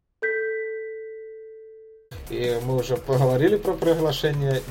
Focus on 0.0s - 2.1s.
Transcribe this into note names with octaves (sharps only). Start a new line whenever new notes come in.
A4 G6 B6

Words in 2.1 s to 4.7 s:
И мы уже поговорили про приглашение